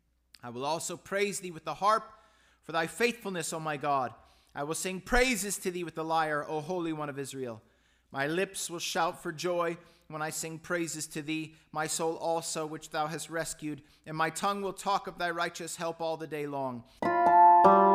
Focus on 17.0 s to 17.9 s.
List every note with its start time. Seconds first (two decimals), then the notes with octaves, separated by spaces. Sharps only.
17.02 F4 B5
17.26 A5
17.64 G3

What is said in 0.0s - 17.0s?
I will also praise thee with the harp for thy faithfulness, O my God. I will sing praises to thee with the lyre, O Holy One of Israel. My lips will shout for joy when I sing praises to thee, my soul also, which thou hast rescued, and my tongue will talk of thy righteous help all the day long,